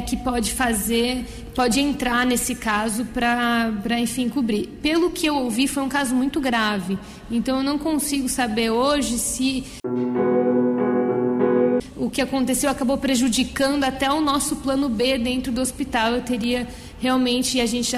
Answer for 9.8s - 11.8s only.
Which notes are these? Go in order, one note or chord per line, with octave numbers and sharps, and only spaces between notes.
B2
G#3 B3 F#4
B2
G#3 B3 F#4
B2
G#3 B3 F#4